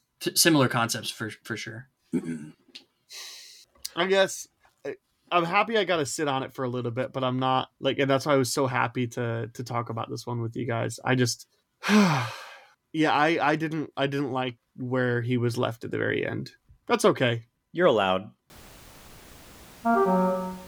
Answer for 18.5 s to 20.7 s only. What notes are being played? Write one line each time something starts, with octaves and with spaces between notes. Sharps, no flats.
A#3
G4
F#3